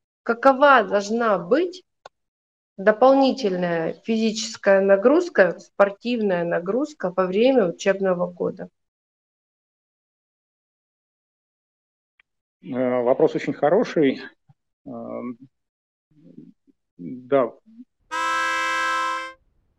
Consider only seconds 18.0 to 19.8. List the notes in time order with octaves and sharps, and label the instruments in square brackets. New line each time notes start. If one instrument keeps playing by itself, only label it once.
[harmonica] E4 C5